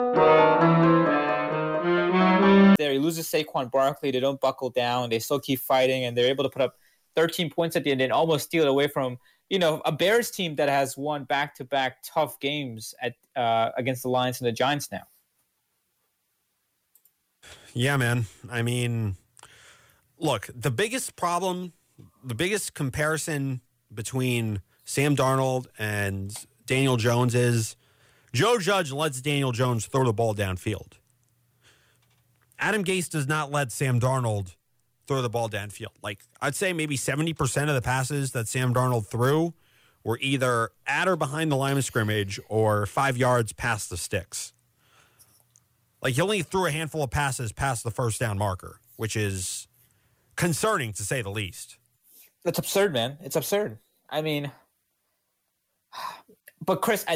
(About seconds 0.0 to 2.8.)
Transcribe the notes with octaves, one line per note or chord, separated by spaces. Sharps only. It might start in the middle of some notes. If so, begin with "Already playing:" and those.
Already playing: B3
D#3 F#3
D4
E3 E4
C5
D3 D#5
D#5
D#3 D#5
D#5
F3
D#5
F#3
E4
G3 C#4